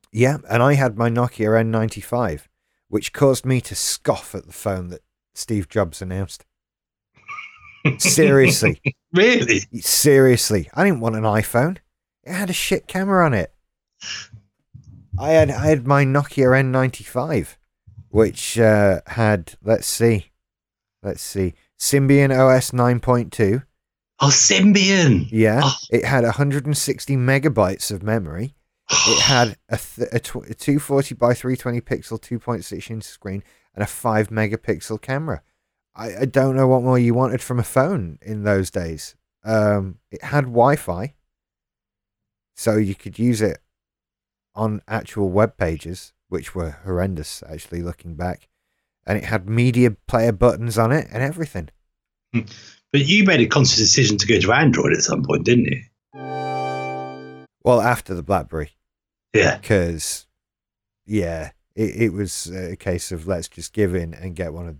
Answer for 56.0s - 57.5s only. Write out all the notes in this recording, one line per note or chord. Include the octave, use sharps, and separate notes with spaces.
C3 E4 A4 D5 G5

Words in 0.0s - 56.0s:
Yeah, and I had my Nokia N95, which caused me to scoff at the phone that Steve Jobs announced. Seriously, Really? seriously, I didn't want an iPhone. It had a shit camera on it. I had I had my Nokia N95, which uh, had let's see, let's see, Symbian OS 9.2. Oh, Symbian. Yeah, Oh. it had 160 megabytes of memory. It had a, th- a, tw- a 240 by 320 pixel 2.6 inch screen and a 5 megapixel camera. I, I don't know what more you wanted from a phone in those days. Um, it had Wi Fi, so you could use it on actual web pages, which were horrendous actually looking back. And it had media player buttons on it and everything. But you made a conscious decision to go to Android at some point, didn't you?